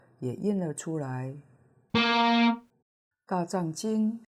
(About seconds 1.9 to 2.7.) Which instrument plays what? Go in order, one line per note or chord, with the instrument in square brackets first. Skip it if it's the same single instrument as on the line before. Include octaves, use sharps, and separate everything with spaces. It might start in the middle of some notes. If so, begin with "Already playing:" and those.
[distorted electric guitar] A#3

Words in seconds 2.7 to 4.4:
大藏经